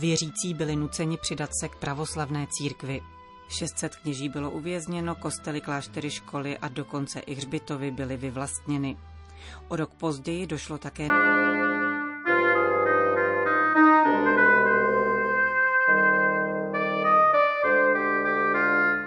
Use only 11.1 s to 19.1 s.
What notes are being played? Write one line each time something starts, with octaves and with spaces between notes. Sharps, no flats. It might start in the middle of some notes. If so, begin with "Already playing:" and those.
Already playing: G#2 F3 G#3 D4
G2 F3 G#3 F4
G#4
D#4
F4
D#4
D#4
C2 B2 G#3 D4
C5
B4
C5
F2 D#3 G3
D5
D#5
D5
D2 D3 G#3 C5
G4
G4
F4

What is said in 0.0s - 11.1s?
věřící byli nuceni přidat se k pravoslavné církvi. 600 kněží bylo uvězněno, kostely, kláštery, školy a dokonce i hřbitovy byly vyvlastněny. O rok později došlo také